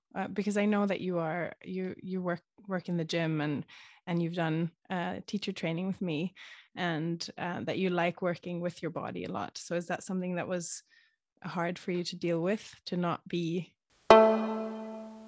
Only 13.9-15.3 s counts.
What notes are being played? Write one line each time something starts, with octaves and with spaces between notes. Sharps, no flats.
A3